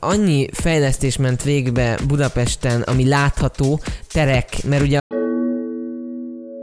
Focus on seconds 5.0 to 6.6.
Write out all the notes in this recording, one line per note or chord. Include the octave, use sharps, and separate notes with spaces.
B3 E4 A4 C#5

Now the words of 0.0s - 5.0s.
annyi fejlesztés ment végbe Budapesten, ami látható, terek, mert ugye